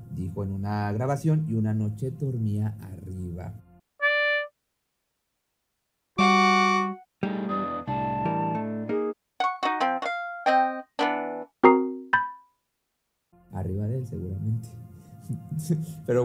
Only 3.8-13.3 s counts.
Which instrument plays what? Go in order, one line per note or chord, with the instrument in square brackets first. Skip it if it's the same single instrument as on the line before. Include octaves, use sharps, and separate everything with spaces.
[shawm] D5
[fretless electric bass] G3 [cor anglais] F#4 [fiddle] F#5 [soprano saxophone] D6
[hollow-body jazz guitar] G3 [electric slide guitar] A3 D#4 G#4
[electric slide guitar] E2 B3 D4 [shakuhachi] D#6
[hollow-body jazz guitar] C2 [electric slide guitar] A2 D4 [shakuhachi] A5
[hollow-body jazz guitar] E3 G3 A#4
A3
[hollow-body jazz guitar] A#3 D#4 [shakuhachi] G#4
[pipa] F#5 C#6
D#4 F#4
F3 C4
F#4 F5
C4 D#5 G5
E3 B3 D4
[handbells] C4 F#4 A#4 A#5 D#6 C7
B5 G6 A6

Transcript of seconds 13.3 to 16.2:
Arriba de él seguramente. Pero